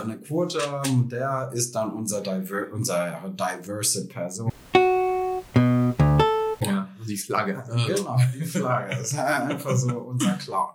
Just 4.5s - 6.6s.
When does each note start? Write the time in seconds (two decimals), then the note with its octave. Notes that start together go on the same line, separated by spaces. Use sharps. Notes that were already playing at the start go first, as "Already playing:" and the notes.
4.75 F#4
5.56 B2
6.00 D2
6.20 A4